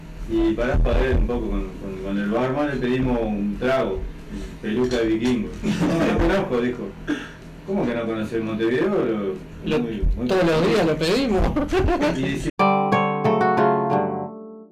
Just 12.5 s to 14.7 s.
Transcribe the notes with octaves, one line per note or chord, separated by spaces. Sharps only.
D3 G3 C4 D5
D3 G3 C4 C#5
C#3 F#3 A3 A4
F#4
C#3 F#3 A3 F4
G2 D3 F#3